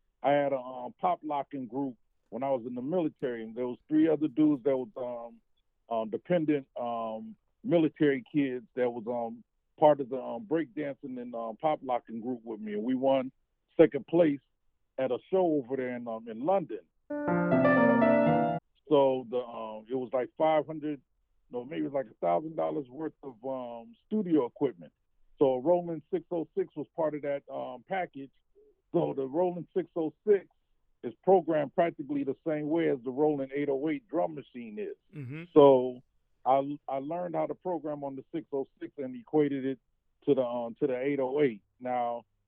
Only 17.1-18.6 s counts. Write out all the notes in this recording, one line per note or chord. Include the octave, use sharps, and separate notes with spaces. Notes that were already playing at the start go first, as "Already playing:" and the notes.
Already playing: D4
F3
C3 E5
D5
A#3 D5
D5
D4 E5
E3 F5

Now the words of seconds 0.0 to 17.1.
I had a pop locking group when I was in the military, and there was three other dudes that was um, dependent military kids that was um, part of the um, breakdancing and um, pop locking group with me, and we won second place at a show over there in um, in London.